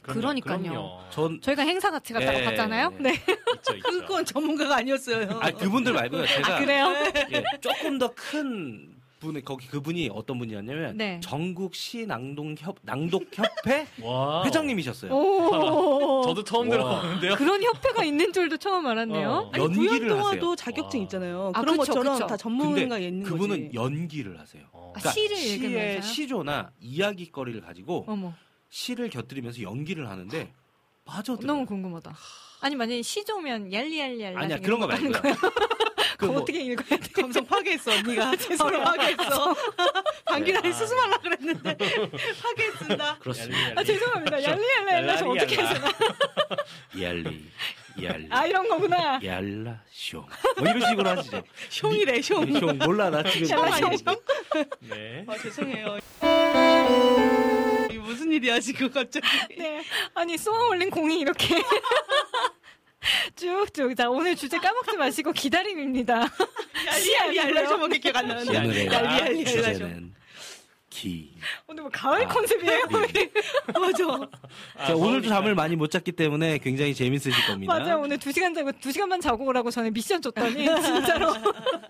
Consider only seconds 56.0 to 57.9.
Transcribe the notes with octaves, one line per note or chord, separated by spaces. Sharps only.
D4 E4
C4 E4
B3 B4
C4 A4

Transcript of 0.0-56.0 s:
그럼요, 그러니까요. 그럼요. 전 저희가 행사 같이 갔다가 네. 봤잖아요. 네. 있죠, 있죠. 그건 전문가가 아니었어요. 아 그분들 말고요. 제가 아, 그래요? 예, 조금 더 큰 분의 거기 그분이 어떤 분이었냐면 네. 전국 시 낭독 협 낭독 협회 와. 회장님이셨어요. 오. 저도 처음 와. 들어보는데요. 그런 협회가 있는 줄도 처음 알았네요. 어. 아니, 연기를 구연동화도 하세요. 자격증 와. 있잖아요. 아, 그런 그쵸, 것처럼 그쵸. 다 전문가 있는 그분은 거지. 연기를 하세요. 어. 아, 그러니까 시를 시의 읽으면서요? 시조나 이야기거리를 가지고 어머, 시를 곁들이면서 연기를 하는데 빠져들어. 너무 궁금하다. 아니 만약에 시조면 얄리얄리얄리 아니야 그런 거 말고요. 그 뭐, 어떻게 읽어야 돼? 감성 파괴했어 언니가 바로 파괴했어. 방귀라니 아. 수습하려 그랬는데 파괴했습니다. 그렇습니다. 아 죄송합니다. 얄리얄리얄리 좀 어떻게 되나? 얄리 얄리 아 이런 거구나. 얄라 숑. 뭐 이런 식으로 하시죠. 숑이래 숑. 숑 몰라 나 지금 숑 아니야 숑? 네. 아 죄송해요.